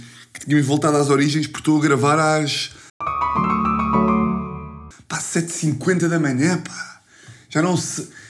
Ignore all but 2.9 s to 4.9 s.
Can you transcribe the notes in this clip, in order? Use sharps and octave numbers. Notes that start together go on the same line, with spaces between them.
D6
D2 C#6 D#6
B5 C#6
D3 F#3 A3 C6 D6
E6
C#6 D#6
D2 D6 E6
C#6 D#6
D3 F#3 A3 B5 C#6
C6 D6
D#2